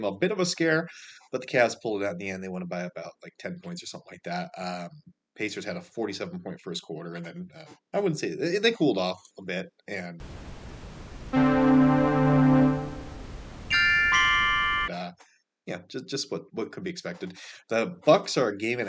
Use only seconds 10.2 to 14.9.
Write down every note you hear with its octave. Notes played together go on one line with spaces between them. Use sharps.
D3 C4
F6 G6 A6 C7 D7 F7
C6 D6 B6 C7 F#7 G7